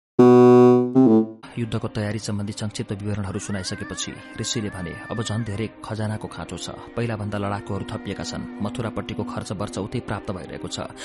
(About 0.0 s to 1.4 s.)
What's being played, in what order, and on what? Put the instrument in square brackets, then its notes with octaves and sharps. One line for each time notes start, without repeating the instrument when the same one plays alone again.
[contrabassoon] B2
C3
A2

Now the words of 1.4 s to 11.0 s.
युद्धको तयारी सम्बन्धी संक्षिप्त विवरणहरू सुनाइसकेपछि ऋषिले भने अब झन धेरै खजानाको खाँचो छ। पहिलाभन्दा लडाकुहरू थपिएका छन्। मथुरापट्टिको खर्च वर्ष उतै प्राप्त भइरहेको छ।